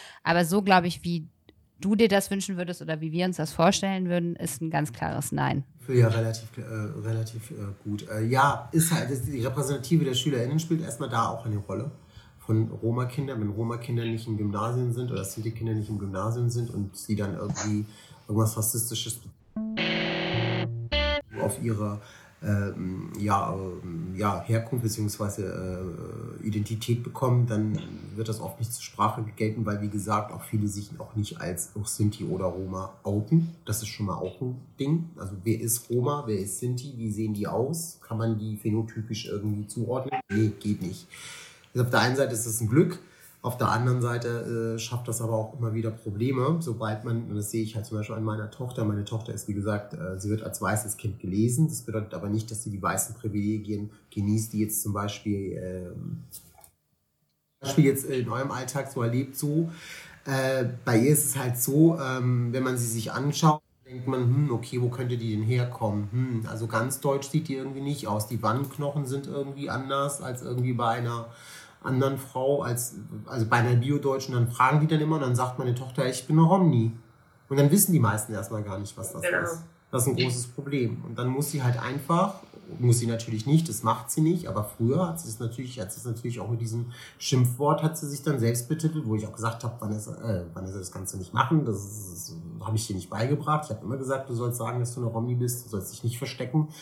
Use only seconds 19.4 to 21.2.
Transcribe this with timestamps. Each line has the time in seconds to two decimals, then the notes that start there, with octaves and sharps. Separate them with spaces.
19.56 A3
19.78 E3 F#3
20.34 A#2
20.92 C#2 D4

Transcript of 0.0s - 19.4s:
Aber so, glaube ich, wie du dir das wünschen würdest oder wie wir uns das vorstellen würden, ist ein ganz klares Nein. Ja, relativ, äh, relativ äh, gut. Äh, ja, ist halt, die Repräsentative der SchülerInnen spielt erstmal da auch eine Rolle. Von Roma-Kindern, wenn Roma-Kinder nicht im Gymnasium sind oder Sinti-Kinder nicht im Gymnasium sind und sie dann irgendwie irgendwas Rassistisches